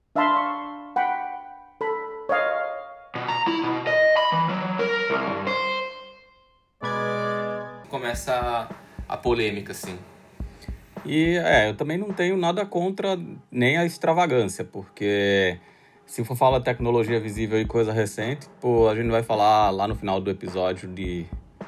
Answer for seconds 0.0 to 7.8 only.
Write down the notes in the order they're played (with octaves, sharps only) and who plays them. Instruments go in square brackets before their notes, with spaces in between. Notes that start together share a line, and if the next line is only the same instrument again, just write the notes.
[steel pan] D4 E5 F5 A5 B5 C6
C#6
F#5 G5 B5
A4 B5
C#5 D#5 F5
[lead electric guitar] B2
A#5
E4
B2
D#5
B5
E3
F#3
A#4
C2
G2
C5
[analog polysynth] B2 B4 G#6 [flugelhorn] G#3 [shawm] D5